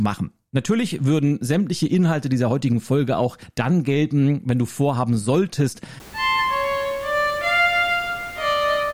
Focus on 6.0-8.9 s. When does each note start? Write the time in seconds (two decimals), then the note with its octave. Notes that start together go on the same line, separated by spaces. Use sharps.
6.14 A5 C6
6.50 C#5
7.04 D5
7.43 F5
8.38 D5 D#5